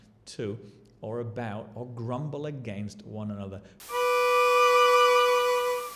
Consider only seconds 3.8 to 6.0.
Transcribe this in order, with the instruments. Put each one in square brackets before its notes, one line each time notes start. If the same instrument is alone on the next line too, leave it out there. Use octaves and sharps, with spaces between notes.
[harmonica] B4 [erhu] D6